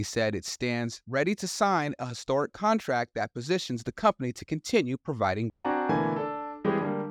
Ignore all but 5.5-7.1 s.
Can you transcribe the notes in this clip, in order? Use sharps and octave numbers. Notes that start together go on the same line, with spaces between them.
C4 D4 F#4 F#5 G#5 A#5
B2 D3 E3 A3 A#3 G#5
D4 A4
E3 G3 G#3 C4 G4 G#4
D3 G3 G#3 A#3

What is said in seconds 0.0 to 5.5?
said it stands ready to sign a historic contract that positions the company to continue providing